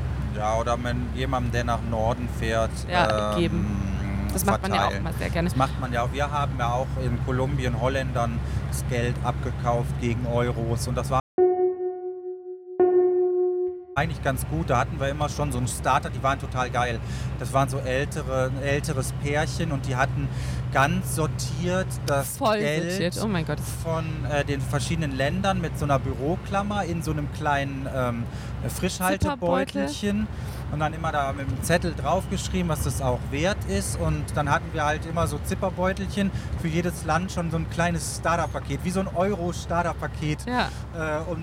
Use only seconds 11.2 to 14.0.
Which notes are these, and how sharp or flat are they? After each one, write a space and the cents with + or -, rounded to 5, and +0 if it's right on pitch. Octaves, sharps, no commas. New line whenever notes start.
F#4 -25
F#4 -40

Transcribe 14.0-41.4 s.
eigentlich ganz gut. Da hatten wir immer schon so einen Starter, die waren total geil. Das waren so ältere, ein älteres Pärchen und die hatten ganz sortiert das Voll Geld. Oh von äh, den verschiedenen Ländern mit so einer Büroklammer in so einem kleinen ähm, Frischhaltebeutelchen und dann immer da mit dem Zettel draufgeschrieben, was das auch wert ist. Und dann hatten wir halt immer so Zipperbeutelchen für jedes Land schon so ein kleines Starterpaket, wie so ein Euro-Starterpaket, Ja, äh, um